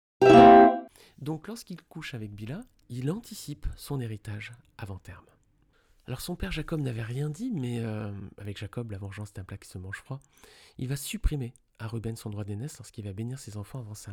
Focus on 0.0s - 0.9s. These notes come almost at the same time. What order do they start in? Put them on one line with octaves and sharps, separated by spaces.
G4 E5 E4 A#3 C4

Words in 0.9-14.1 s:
Donc lorsqu'il couche avec Bila, il anticipe son héritage avant terme. Alors son père Jacob n'avait rien dit, mais euh, avec Jacob, la vengeance est un plat qui se mange froid. Il va supprimer à Ruben son droit d'aînesse lorsqu'il va bénir ses enfants avant sa